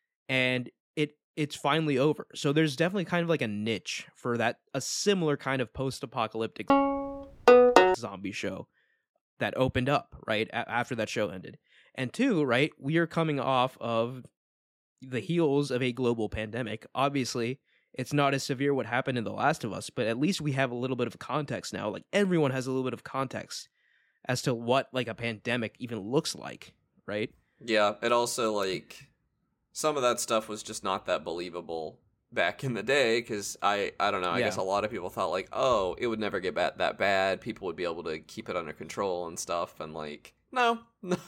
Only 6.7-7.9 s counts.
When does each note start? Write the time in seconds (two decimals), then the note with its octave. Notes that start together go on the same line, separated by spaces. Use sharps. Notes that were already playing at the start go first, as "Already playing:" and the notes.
Already playing: C#4
7.48 B3
7.76 F#3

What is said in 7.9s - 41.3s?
zombie show that opened up, right? A- after that show ended. And two, right? We are coming off of the heels of a global pandemic. Obviously, it's not as severe what happened in The Last of Us, but at least we have a little bit of context now. Like everyone has a little bit of context as to what like a pandemic even looks like, right? Yeah, it also like some of that stuff was just not that believable back in the day because I I don't know I Yeah. guess a lot of people thought like oh it would never get bad, that bad people would be able to keep it under control and stuff and like no no,